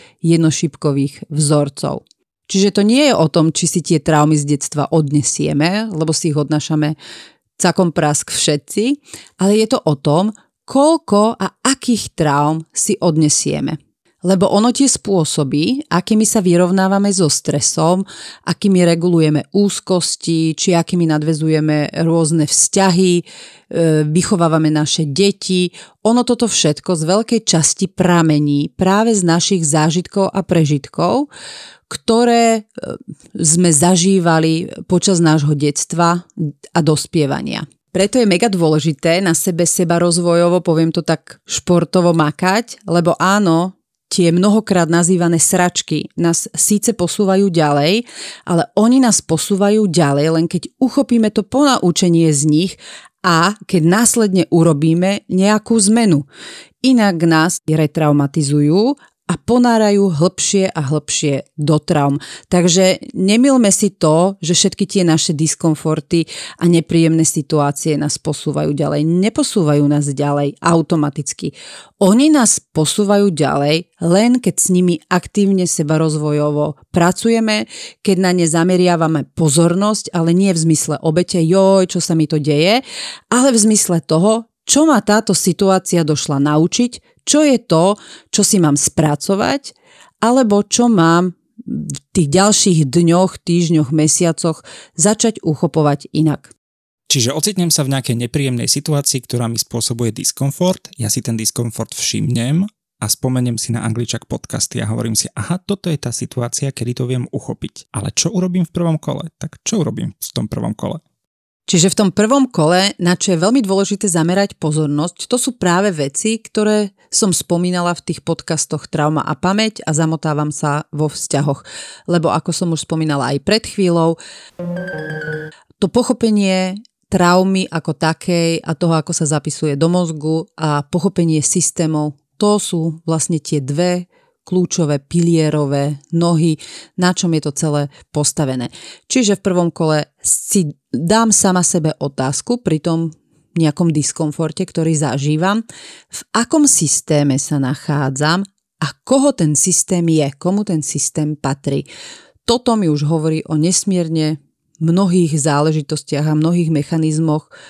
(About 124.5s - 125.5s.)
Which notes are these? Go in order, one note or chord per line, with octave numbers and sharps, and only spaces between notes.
F3
F#3 G6
G6
D#3
G#6
D#3 G6
F#6
D#3
G#6